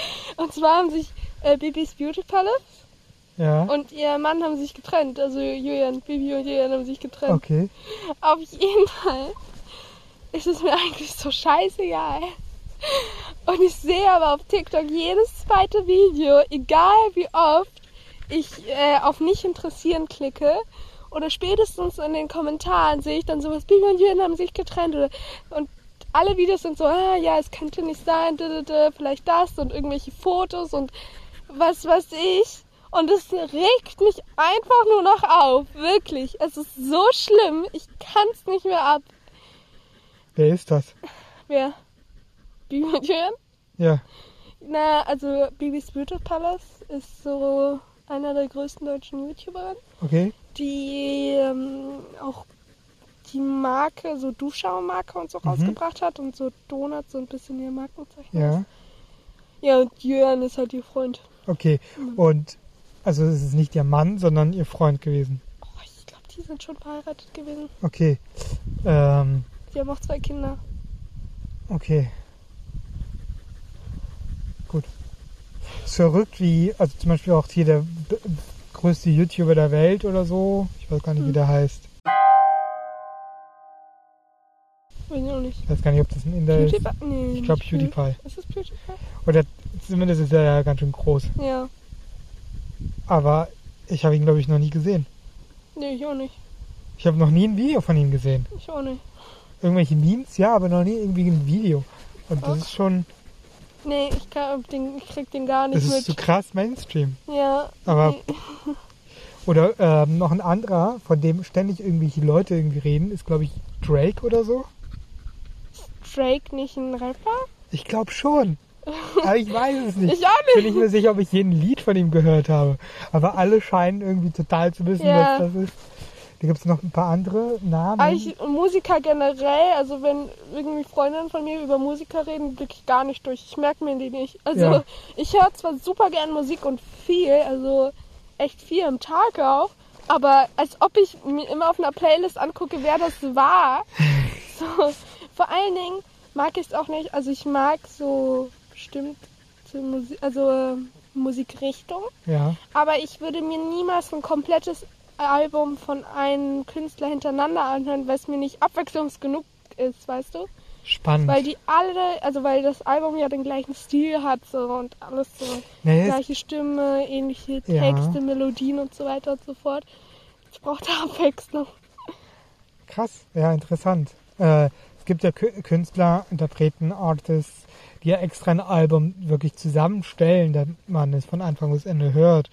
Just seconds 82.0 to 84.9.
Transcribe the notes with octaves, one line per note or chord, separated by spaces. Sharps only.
D#5 F#5 G5 C6 G#6 B6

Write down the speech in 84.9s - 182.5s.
Weiß ich auch nicht. Ich weiß gar nicht, ob das ein Inder ist. Nee, Ich glaube PewDiePie. Ist das PewDiePie? Oder zumindest ist er ja ganz schön groß. Ja. Aber ich habe ihn, glaube ich, noch nie gesehen. Nee, ich auch nicht. Ich habe noch nie ein Video von ihm gesehen. Ich auch nicht. Irgendwelche Memes, ja, aber noch nie irgendwie ein Video. Und das Ach. ist schon, Nee, ich, kann, den, ich krieg den gar nicht das ist mit. so krass Mainstream. ja. Aber- nee. Oder ähm, noch ein anderer, von dem ständig irgendwelche Leute irgendwie reden, ist, glaube ich, Drake oder so. Drake nicht ein Rapper? Ich glaube schon. Aber ich weiß es nicht. Ich auch Ich bin nicht. nicht mehr sicher, ob ich jeden Lied von ihm gehört habe. Aber alle scheinen irgendwie total zu wissen, Ja. was das ist. Da gibt es noch ein paar andere Namen. Eigentlich Musiker generell, also wenn irgendwie Freundinnen von mir über Musiker reden, blicke ich gar nicht durch. Ich merke mir die nicht. Also Ja. ich höre zwar super gern Musik und viel, also echt viel am Tag auch, aber als ob ich mir immer auf einer Playlist angucke, wer das war. So, vor allen Dingen mag ich es auch nicht, also ich mag so bestimmte Musik, also äh, Musikrichtung. Ja, Aber ich würde mir niemals ein komplettes Album von einem Künstler hintereinander anhören, weil es mir nicht abwechslungsgenug ist, weißt du? Spannend. Weil die alle, also weil das Album ja den gleichen Stil hat so und alles so. Nee, Gleiche Stimme, ähnliche Ja. Texte, Melodien und so weiter und so fort. Ich brauche da Abwechslung. Krass, ja, interessant. Äh, es gibt ja Kü- Künstler, Interpreten, Artists, die ja extra ein Album wirklich zusammenstellen, damit man es von Anfang bis Ende hört,